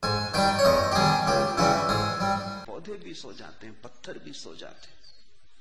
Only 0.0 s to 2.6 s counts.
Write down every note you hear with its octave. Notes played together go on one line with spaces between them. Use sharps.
G#2 G#5
D#3 G3 G5
C#5
E2 D#5
G4
D#3 G3 G#4
C#2 G4
C#3 E3 G3 E4
G#2 G#4
G3